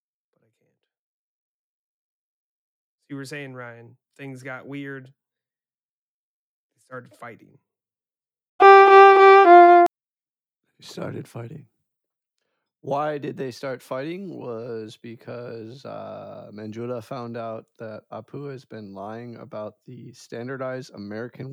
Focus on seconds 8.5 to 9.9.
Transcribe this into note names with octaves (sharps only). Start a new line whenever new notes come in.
G4
G4
G4
F4